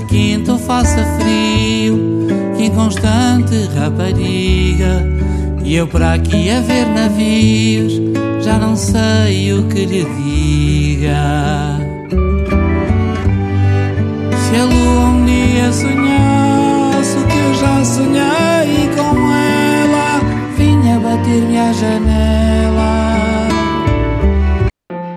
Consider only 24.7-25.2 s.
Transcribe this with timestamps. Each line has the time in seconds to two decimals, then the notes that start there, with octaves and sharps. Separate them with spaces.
24.90 F3